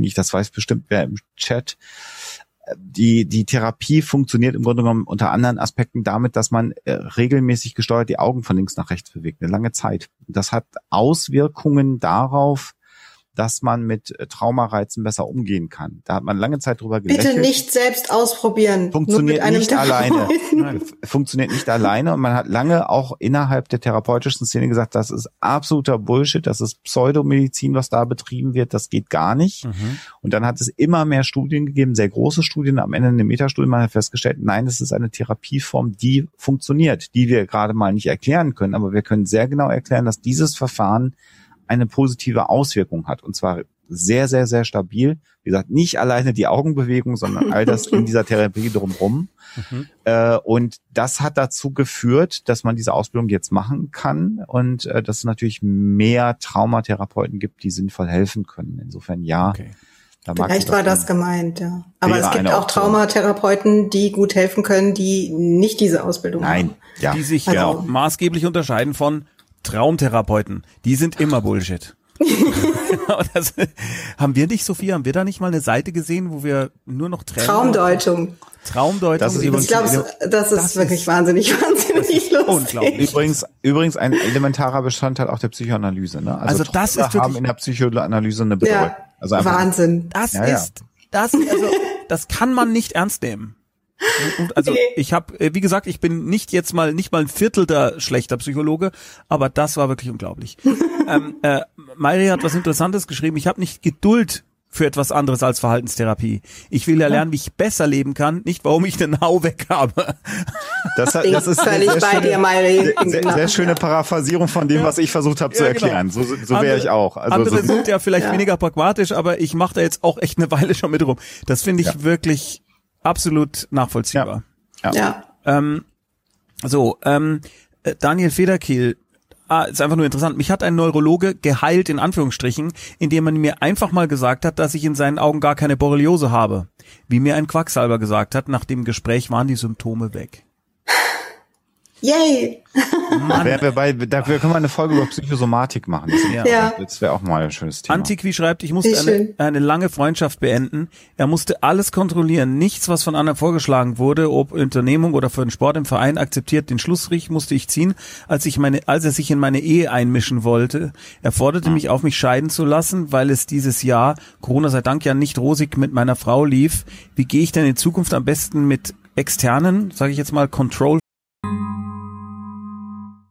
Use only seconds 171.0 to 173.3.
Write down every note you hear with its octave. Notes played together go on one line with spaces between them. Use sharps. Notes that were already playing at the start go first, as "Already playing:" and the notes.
G2 G#3 B5 C6 D#6